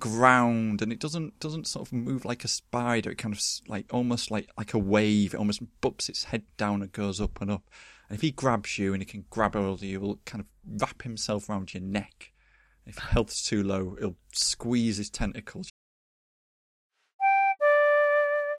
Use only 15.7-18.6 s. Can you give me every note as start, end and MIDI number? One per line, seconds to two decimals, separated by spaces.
17.20 17.51 79
17.60 18.52 74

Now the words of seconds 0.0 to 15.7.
ground, and it doesn't doesn't sort of move like a spider. It kind of like almost like like a wave. It almost bumps its head down and goes up and up. And if he grabs you and he can grab hold of you, he'll kind of wrap himself around your neck. If your health's too low, he'll squeeze his tentacles,